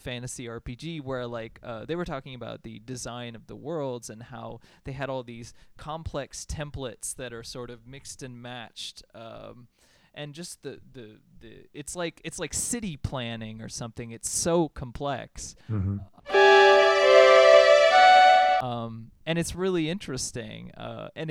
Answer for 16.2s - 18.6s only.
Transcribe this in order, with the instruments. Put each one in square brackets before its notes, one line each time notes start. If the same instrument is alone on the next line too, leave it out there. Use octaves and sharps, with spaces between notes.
[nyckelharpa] G4 G#5 [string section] D5 E5
[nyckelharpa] G4 C5
F#5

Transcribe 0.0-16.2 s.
fantasy RPG where like uh, they were talking about the design of the worlds and how they had all these complex templates that are sort of mixed and matched. Um, and just the, the the it's like it's like city planning or something. It's so complex, mm-hmm.